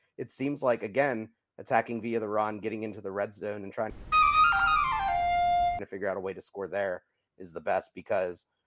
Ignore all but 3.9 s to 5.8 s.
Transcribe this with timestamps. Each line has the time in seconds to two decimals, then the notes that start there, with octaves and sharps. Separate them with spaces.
4.12 D#6
4.22 D6
4.33 D#6
4.44 F6
4.52 G5
4.60 F6
4.67 D#6
4.76 D6
4.84 C6
4.92 A5
4.99 G5
5.08 F5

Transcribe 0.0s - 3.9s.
it seems like, again, attacking via the run, getting into the red zone, and trying